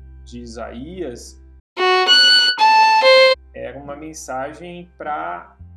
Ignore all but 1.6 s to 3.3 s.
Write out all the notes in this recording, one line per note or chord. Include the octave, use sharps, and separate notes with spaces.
F#4
F#6
A5
C5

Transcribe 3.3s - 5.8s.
era uma mensagem para